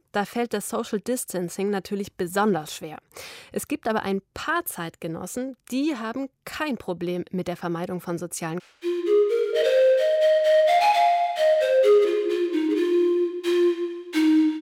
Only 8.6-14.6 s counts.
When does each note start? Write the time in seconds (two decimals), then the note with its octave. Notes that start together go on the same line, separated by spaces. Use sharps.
8.83 F4
9.06 G#4
9.29 A#4
9.54 D#5
9.64 C5
9.99 D#5
10.21 D#5
10.44 D#5
10.67 F5
10.81 G#5
10.94 F5
11.37 D#5
11.60 C5
11.83 G#4
12.02 G#4
12.06 F4
12.29 F4
12.53 D#4
12.70 G#4
12.76 F4
13.45 F4
14.14 D#4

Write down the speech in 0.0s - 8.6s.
Da fällt das Social Distancing natürlich besonders schwer. Es gibt aber ein paar Zeitgenossen, die haben kein Problem mit der Vermeidung von sozialen